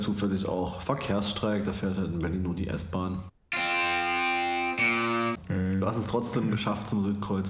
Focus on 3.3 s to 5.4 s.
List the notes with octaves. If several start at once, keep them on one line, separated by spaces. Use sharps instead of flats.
C4 F4
A#2